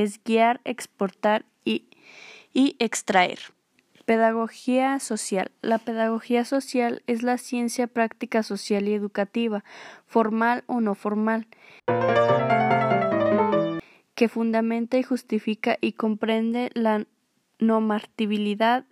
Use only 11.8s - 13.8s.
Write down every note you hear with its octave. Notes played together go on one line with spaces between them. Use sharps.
A#2 B4
C5
A#3
D5
C3 D5
E5
A3 F5
F#5
C3 F5
E5
G3 F5
E5
A2 D#5
D5
D#5
G#3
A4
E3 D5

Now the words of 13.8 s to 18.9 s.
que fundamenta y justifica y comprende la normatividad